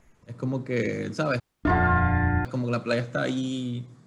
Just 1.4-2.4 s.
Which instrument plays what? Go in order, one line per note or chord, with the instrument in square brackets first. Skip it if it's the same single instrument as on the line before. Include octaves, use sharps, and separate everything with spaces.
[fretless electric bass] D#1 F2 D4 [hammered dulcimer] D3 F4 F5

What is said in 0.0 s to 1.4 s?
es como que, ¿sabes?